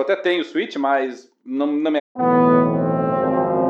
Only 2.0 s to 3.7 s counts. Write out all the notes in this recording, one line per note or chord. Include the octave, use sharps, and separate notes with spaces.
B1 A2 E3 B3
C4
G#1 F#2 C#3 F3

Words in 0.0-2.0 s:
eu até tenho o Switch, mas não, não me